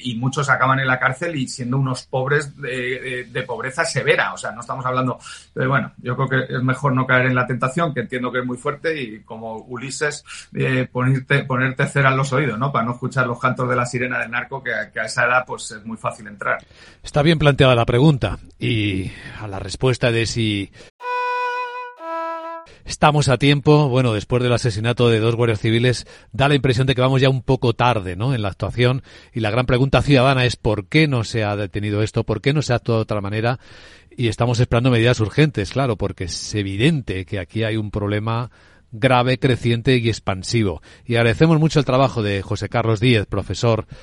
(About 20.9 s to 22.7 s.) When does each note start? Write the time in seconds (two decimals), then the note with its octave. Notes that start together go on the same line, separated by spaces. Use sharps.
21.03 B4
22.01 E4